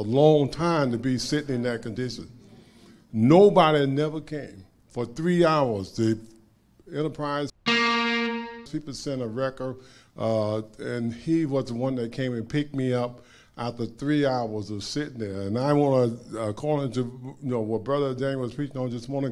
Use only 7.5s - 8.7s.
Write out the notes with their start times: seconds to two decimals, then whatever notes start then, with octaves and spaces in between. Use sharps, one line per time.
7.68 A#3